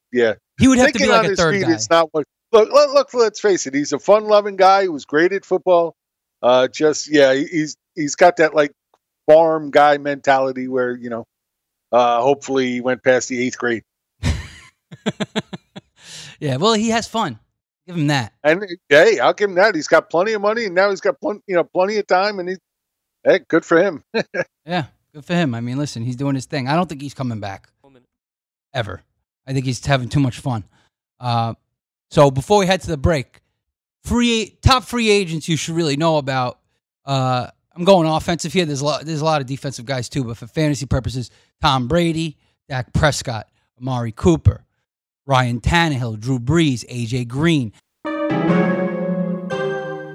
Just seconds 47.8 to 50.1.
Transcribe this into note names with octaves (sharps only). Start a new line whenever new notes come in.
D#4 D5
C#3 E3 G3 C4 E4 G#4
F3 F#3 G#3 C5 C#5
D#3 G4 C5 G6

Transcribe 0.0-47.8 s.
yeah. He would have to be like on a third feet, guy. it's not what. Look, look, look, let's face it. He's a fun-loving guy who was great at football. Uh, just yeah, he's he's got that like farm guy mentality where you know. Uh, hopefully, he went past the eighth grade. yeah, well, he has fun. Give him that. And hey, I'll give him that. He's got plenty of money, and now he's got plenty, you know, plenty of time, and he, hey, good for him. Yeah, good for him. I mean, listen, he's doing his thing. I don't think he's coming back ever. I think he's having too much fun. Uh, so before we head to the break, free top free agents you should really know about. Uh, I'm going offensive here. There's a lot. There's a lot of defensive guys too, but for fantasy purposes, Tom Brady, Dak Prescott, Amari Cooper, Ryan Tannehill, Drew Brees, AJ Green.